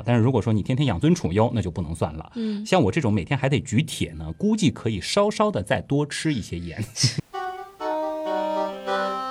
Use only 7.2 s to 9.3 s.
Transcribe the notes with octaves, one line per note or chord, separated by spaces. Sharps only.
F#4 G4
F#4
G4
D#4 F#4 A4
G4
G3 F#4
G4
C4
G4 B4